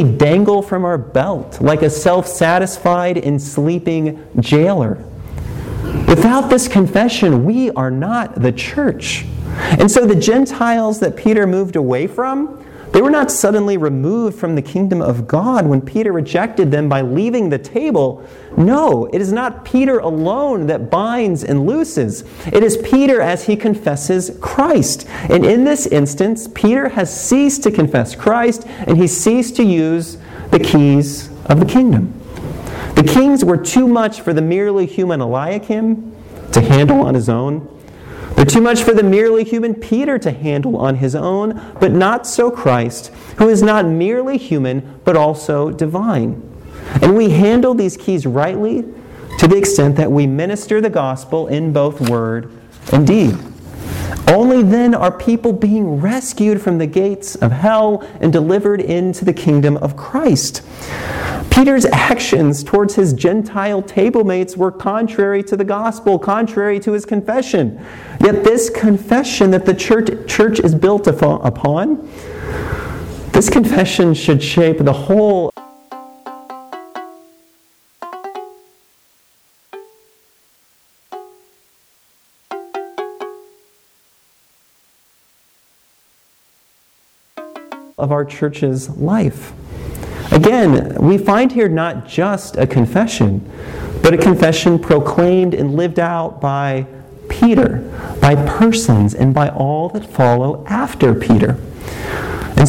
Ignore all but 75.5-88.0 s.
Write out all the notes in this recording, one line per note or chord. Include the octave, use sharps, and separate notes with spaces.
C4 D4
C4 D4
C4 D4
C4
E4 F#4
E4 F#4
F4
F#4
G4
F#4 G#4
G4 A4
F#4 G#4
F4 G4
F4 G4
F#4 G#4
F#4 G#4
D#4 F4
D4 E4
C#4 D#4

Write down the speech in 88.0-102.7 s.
of our church's life. Again, we find here not just a confession, but a confession proclaimed and lived out by Peter, by persons, and by all that follow after Peter. And